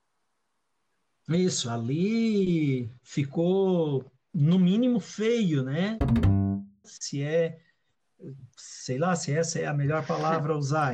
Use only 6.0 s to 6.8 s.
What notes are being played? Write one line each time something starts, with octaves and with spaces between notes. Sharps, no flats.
C#3
A#2
E2
G2